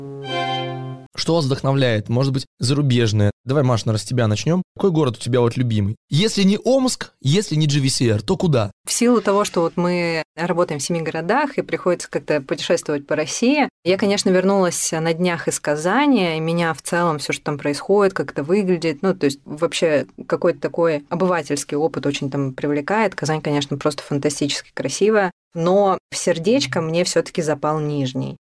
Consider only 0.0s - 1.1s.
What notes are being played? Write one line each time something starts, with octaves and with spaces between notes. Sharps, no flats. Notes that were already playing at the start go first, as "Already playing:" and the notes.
Already playing: C#3
C3 F4 C5 G5